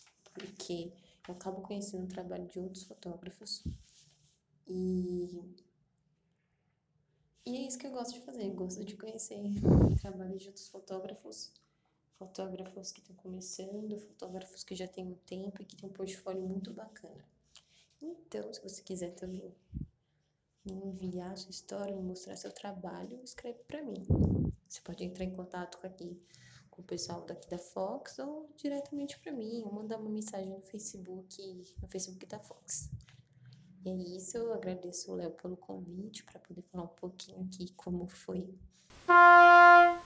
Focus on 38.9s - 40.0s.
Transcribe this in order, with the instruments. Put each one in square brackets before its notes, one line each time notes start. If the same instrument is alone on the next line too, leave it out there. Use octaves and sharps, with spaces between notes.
[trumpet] F4